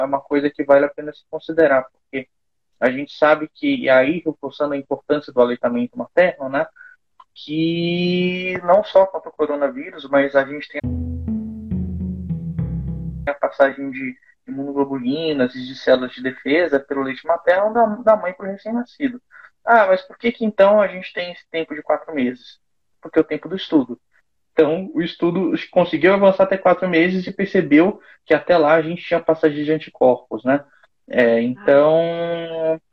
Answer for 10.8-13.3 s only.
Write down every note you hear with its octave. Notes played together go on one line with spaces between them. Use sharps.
E2 C3 B3
A3
E2 C3 F#3
F#3
E3
C2 C3 E3
E3